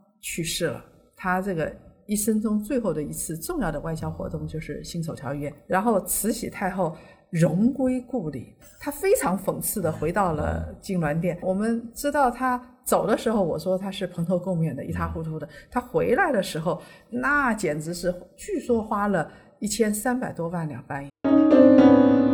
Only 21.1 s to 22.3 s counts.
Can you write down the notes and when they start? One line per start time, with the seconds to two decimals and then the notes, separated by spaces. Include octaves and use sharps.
21.24 C#4 D#4
21.51 C4 D4
21.78 B3 C#4